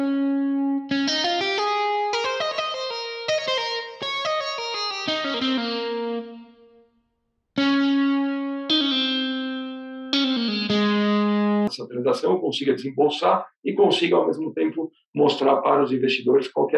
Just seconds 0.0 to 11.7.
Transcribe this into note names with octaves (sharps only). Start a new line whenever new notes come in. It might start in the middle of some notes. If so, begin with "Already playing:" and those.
Already playing: C#4
C#4
D#4
F4
G4
G#4
A#4
C5
D#5
C#5
D#5
C5
A#4
D#5
C#5
C5
A#4
C#5
D#5
C#5
A#4
G#4
G4
D#4
C#4
A#3
C4
A#3
C#4
D#4
C#4
C4
C#4
C4
A#3
G#3
G#3